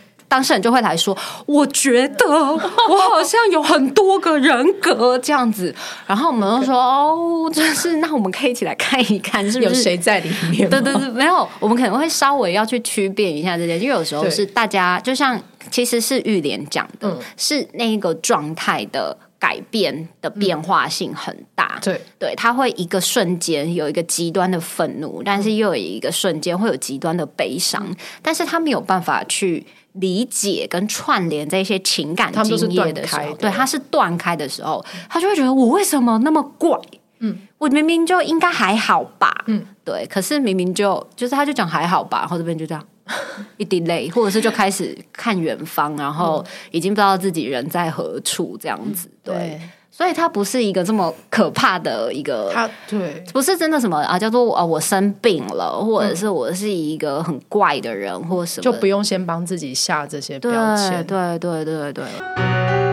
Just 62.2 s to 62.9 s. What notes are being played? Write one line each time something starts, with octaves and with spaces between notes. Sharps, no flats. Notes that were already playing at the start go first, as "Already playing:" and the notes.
Already playing: F#4
B2 F#3
G4